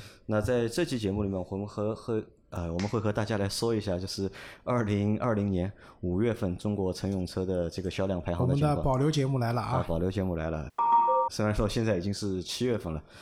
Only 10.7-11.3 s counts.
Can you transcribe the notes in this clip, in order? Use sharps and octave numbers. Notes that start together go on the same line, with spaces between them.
F4 A#5 D6
F4 A#5 D6
C5